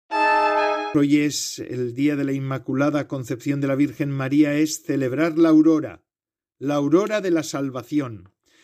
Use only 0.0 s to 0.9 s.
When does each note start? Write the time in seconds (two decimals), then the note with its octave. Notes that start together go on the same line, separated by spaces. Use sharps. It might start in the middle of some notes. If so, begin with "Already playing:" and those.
0.11 D#4 G#4 E5 A5
0.58 G#5